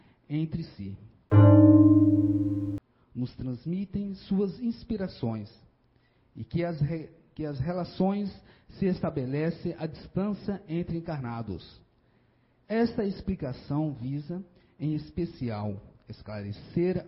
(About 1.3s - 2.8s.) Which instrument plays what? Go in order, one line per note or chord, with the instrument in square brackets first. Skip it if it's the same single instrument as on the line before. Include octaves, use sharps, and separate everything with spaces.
[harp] G#2 D4